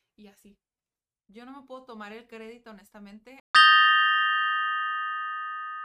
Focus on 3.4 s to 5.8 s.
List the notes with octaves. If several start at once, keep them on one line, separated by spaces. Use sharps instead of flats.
D#6 G6 A6 A#6 F7 G7